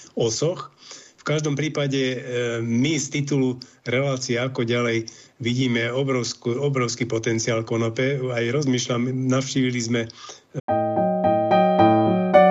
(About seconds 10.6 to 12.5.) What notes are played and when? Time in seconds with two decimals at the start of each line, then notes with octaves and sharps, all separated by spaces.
10.68 A2 D#5 G5
10.96 F#3 D#5 G5
11.24 A2 D#5 G5
11.50 F#3 D#5 G5
11.78 A2 D#5 G5
12.06 F#3
12.33 F#3 D5 F#5